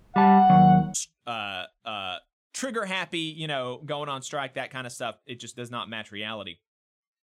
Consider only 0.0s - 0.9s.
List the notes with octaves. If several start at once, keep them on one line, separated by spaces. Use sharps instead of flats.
G3 F#5 A5
D#2 F#3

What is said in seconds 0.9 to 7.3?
uh, uh, trigger happy, you know, going on strike, that kind of stuff, it just does not match reality.